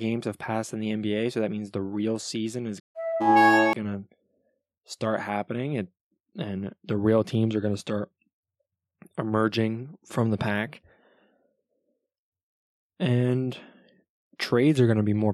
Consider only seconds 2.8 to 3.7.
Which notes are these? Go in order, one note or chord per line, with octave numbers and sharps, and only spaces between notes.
E5
A2 G#5
C#5
A5